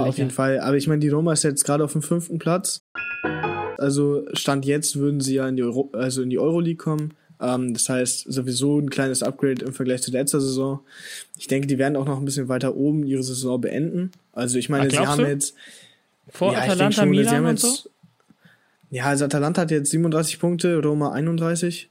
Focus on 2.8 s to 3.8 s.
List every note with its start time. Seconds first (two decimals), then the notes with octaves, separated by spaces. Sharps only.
2.95 F6 G#6 D#7 E7
3.11 D#7
3.23 F1 D#3 F#4 B4 F#6 G#6
3.43 G1 F4 A4 G#5 D#6 D#7
3.63 A4 B4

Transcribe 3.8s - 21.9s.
Also Stand jetzt würden sie ja in die, Euro also in die Euroleague kommen. Ähm, das heißt, sowieso ein kleines Upgrade im Vergleich zu letzter Saison. Ich denke, die werden auch noch ein bisschen weiter oben ihre Saison beenden. Also ich meine, Ach, sie haben du? jetzt vor ja, Atalanta, schon, Milan und so? Ja, also Atalanta hat jetzt 37 Punkte, Roma 31.